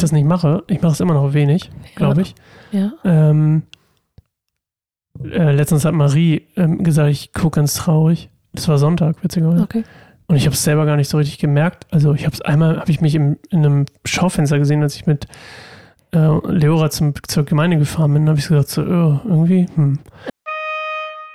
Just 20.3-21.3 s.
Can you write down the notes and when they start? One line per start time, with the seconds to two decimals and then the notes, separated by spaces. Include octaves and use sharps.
20.47 D#5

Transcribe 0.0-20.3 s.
das nicht mache. Ich mache es immer noch wenig, glaube ich. Ja. Ähm, äh, letztens hat Marie ähm, gesagt, ich gucke ganz traurig. Das war Sonntag, witzigerweise. Okay. Und ich habe es selber gar nicht so richtig gemerkt. Also ich habe es einmal, habe ich mich im, in einem Schaufenster gesehen, als ich mit äh, Leora zum, zur Gemeinde gefahren bin, habe ich gesagt, so, oh, irgendwie, hm.